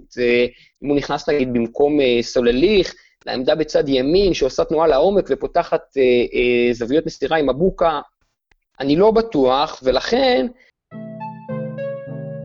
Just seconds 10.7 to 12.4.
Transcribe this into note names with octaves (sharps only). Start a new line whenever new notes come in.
C3 E3 A3 E5
A5
C3 D#3 A3 C5
C#5
C3 D#3 A3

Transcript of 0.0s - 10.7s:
Uh, אם הוא נכנס נגיד במקום uh, סולליך, לעמדה בצד ימין, שעושה תנועה לעומק ופותחת זוויות מסירה עם מבוקה, אני לא בטוח, ולכן